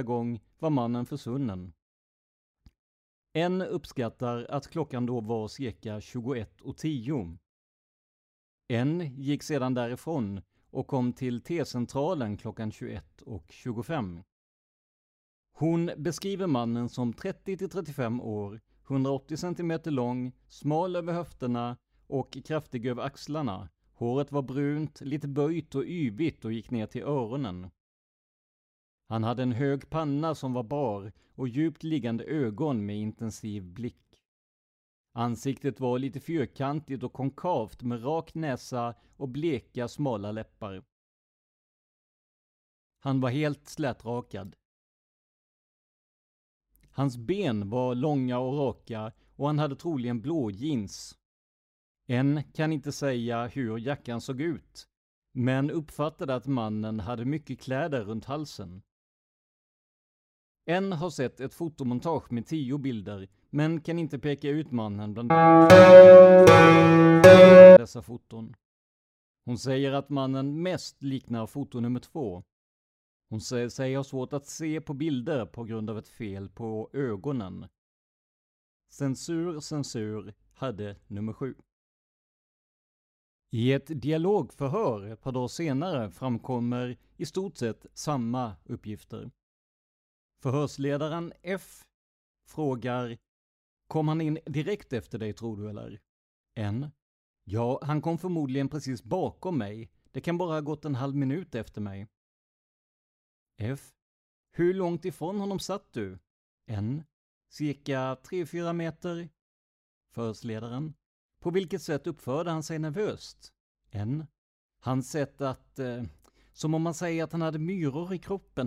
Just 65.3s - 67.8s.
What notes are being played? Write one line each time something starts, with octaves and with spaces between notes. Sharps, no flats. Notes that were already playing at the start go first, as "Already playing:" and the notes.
Already playing: E3
F#3
E3
F#3